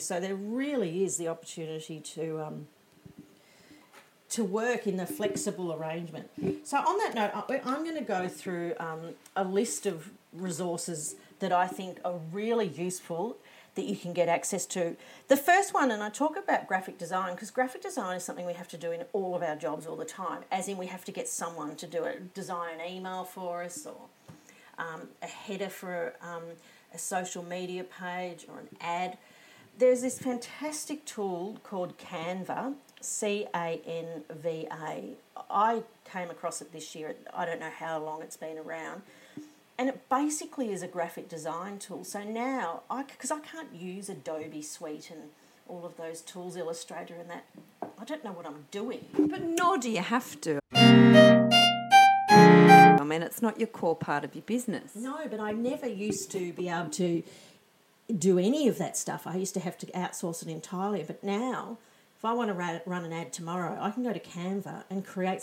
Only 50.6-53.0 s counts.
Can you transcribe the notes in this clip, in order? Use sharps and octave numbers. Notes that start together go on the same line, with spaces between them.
C3 G3 A#3 F5
D#5
F5
G5
D3 F3 G#3 G#5
G5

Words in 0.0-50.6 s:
So there really is the opportunity to. Um, to work in a flexible arrangement. So, on that note, I'm going to go through um, a list of resources that I think are really useful that you can get access to. The first one, and I talk about graphic design because graphic design is something we have to do in all of our jobs all the time, as in we have to get someone to do it, design an email for us or um, a header for um, a social media page or an ad. There's this fantastic tool called Canva, C A N V A. I came across it this year. I don't know how long it's been around. And it basically is a graphic design tool. So now, I because I can't use Adobe Suite and all of those tools, Illustrator and that, I don't know what I'm doing. But nor do you have to.